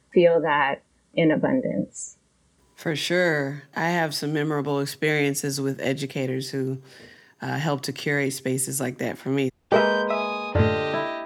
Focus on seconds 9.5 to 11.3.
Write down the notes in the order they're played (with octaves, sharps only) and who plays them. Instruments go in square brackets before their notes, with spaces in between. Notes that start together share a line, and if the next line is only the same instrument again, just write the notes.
[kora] G#3 A#3 B4 [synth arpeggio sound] G4 A#4 E5 [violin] G6
[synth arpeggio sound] E5 [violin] G#5 D#6
[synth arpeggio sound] F#2 A2 [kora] D3 F4 [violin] G4 D#5
[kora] E4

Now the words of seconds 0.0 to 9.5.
feel that in abundance. For sure. I have some memorable experiences with educators who uh, help to curate spaces like that for me.